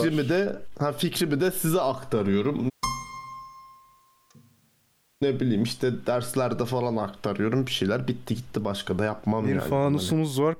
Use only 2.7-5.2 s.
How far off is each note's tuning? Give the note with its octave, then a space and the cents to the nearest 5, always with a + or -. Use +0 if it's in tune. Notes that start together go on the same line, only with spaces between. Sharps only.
C6 +20